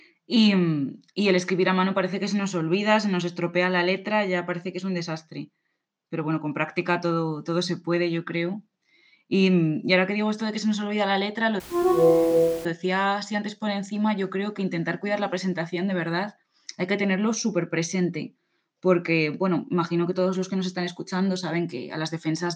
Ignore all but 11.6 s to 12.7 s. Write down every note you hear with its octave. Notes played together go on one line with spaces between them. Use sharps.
F4
F#4
E3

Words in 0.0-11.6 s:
y, mm, y el escribir a mano parece que se nos olvida, se nos estropea la letra, ya parece que es un desastre. Pero bueno, con práctica todo, todo se puede, yo creo. Y, mm, y ahora que digo esto de que se nos olvida la letra, lo